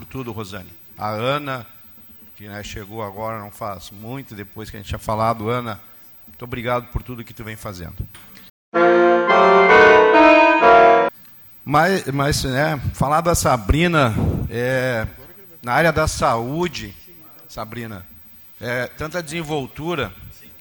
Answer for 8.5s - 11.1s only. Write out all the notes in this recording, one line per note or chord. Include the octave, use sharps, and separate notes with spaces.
F3 A#3 F4
F#3 G3 A3 G4 F5 C6
F#2 A3 D#4 F#4 B4 B5
D#4 E4
F#2 E3 F#3 A#3 E4 A#4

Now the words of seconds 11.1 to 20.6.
Mas, mas né, falar da Sabrina, é, na área da saúde, Sabrina, é, tanta desenvoltura,